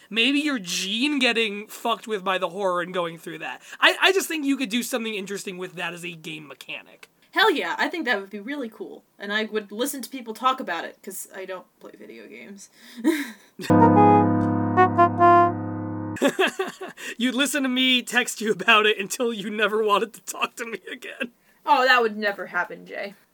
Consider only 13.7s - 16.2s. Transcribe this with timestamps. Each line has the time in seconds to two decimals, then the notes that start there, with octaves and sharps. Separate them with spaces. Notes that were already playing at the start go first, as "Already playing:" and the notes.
Already playing: G#2 F3 B3 D#4
13.81 A#4
13.96 G#4
14.77 F#4
14.98 F4
15.20 F4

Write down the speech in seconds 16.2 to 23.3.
you'd listen to me text you about it until you never wanted to talk to me again Oh, that would never happen, Jay.